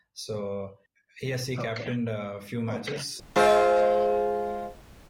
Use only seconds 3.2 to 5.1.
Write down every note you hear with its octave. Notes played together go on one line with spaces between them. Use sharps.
G#3 F4 C5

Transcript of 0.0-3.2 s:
So yes, he captained a few matches.